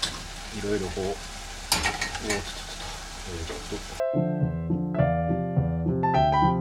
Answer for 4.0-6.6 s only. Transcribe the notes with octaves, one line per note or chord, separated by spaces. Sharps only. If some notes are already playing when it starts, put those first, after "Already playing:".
Already playing: C5 E5
D3 F3
E2
D3 F3
E5
E2 D5 F5
C3 F3
E2
C3 F3
A5
D2 E5 G5
G5 B5
C3 F3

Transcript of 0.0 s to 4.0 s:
いろいろこう。おーちょっとっと。